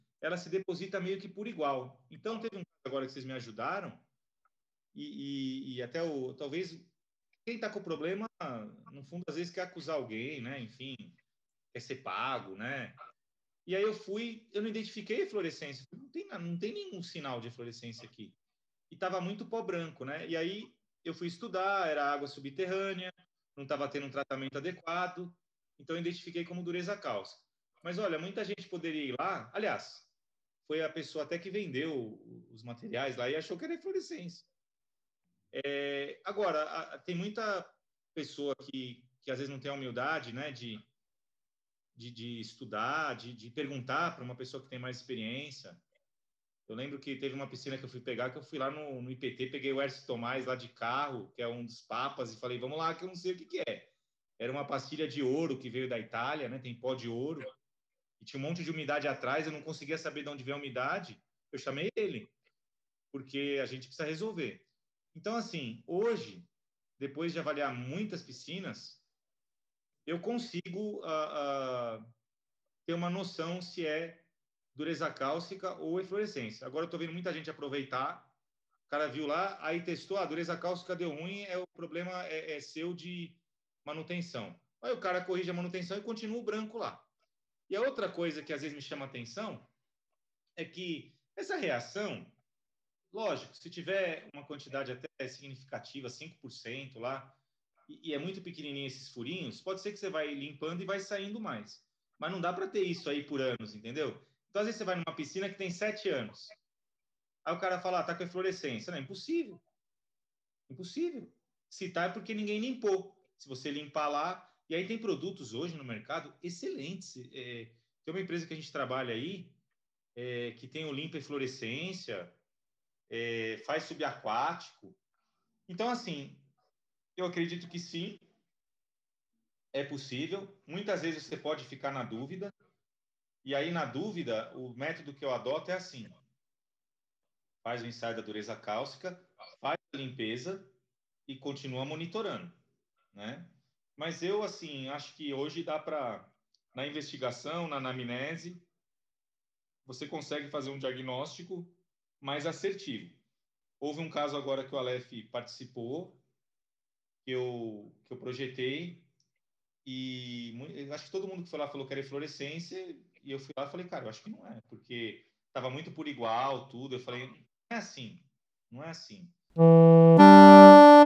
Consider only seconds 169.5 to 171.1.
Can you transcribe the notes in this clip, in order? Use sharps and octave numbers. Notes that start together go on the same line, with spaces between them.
E3
G3 D4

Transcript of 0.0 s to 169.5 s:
ela se deposita meio que por igual. Então, teve um caso agora que vocês me ajudaram, e, e, e até o talvez quem está com o problema, no fundo, às vezes quer acusar alguém, né? Enfim, quer ser pago, né? E aí eu fui, eu não identifiquei a fluorescência, não tem, não tem nenhum sinal de fluorescência aqui. E estava muito pó branco, né? E aí eu fui estudar, era água subterrânea, não estava tendo um tratamento adequado, então eu identifiquei como dureza cálcica. Mas olha, muita gente poderia ir lá, aliás, foi a pessoa até que vendeu os materiais lá e achou que era fluorescência. É, agora, a, tem muita pessoa que, que às vezes não tem a humildade né, de, de, de estudar, de, de perguntar para uma pessoa que tem mais experiência. Eu lembro que teve uma piscina que eu fui pegar, que eu fui lá no, no IPT, peguei o Ercio Tomás lá de carro, que é um dos papas, e falei, vamos lá, que eu não sei o que, que é. Era uma pastilha de ouro que veio da Itália, né? Tem pó de ouro. E tinha um monte de umidade atrás, eu não conseguia saber de onde veio a umidade. Eu chamei ele, porque a gente precisa resolver. Então, assim, hoje, depois de avaliar muitas piscinas, eu consigo uh, uh, ter uma noção se é dureza cálcica ou eflorescência. Agora, eu estou vendo muita gente aproveitar. O cara viu lá, aí testou, a ah, dureza cálcica deu ruim, é o problema é, é seu de manutenção. Aí o cara corrige a manutenção e continua o branco lá. E a outra coisa que às vezes me chama atenção é que essa reação Lógico, se tiver uma quantidade até significativa, 5% lá, e, e é muito pequenininho esses furinhos, pode ser que você vai limpando e vai saindo mais. Mas não dá para ter isso aí por anos, entendeu? Então, às vezes você vai numa piscina que tem 7 anos. Aí o cara fala, ah, tá com eflorescência. Não, é impossível. Impossível. Se tá é porque ninguém limpou. Se você limpar lá... E aí tem produtos hoje no mercado excelentes. É, tem uma empresa que a gente trabalha aí, é, que tem o limpa eflorescência, é, faz subaquático. Então, assim, eu acredito que sim, é possível. Muitas vezes você pode ficar na dúvida. E aí, na dúvida, o método que eu adoto é assim: faz o ensaio da dureza cálcica, faz a limpeza e continua monitorando, né? Mas eu, assim, acho que hoje dá para, na investigação, na anamnese, você consegue fazer um diagnóstico mais assertivo. Houve um caso agora que o Aleph participou, que eu, que eu projetei, e acho que todo mundo que foi lá falou que era eflorescência, e eu fui lá e falei, cara, eu acho que não é, porque estava muito por igual, tudo. Eu falei, não é assim, não é assim.